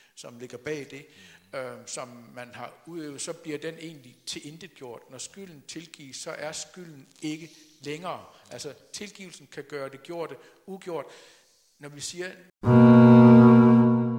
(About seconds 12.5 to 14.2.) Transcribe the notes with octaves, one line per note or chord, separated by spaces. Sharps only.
B2 A#3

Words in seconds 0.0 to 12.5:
som ligger bag det, øh, som man har udøvet, så bliver den egentlig til intet gjort. Når skylden tilgives, så er skylden ikke længere. Altså tilgivelsen kan gøre det gjorte ugjort. Når vi siger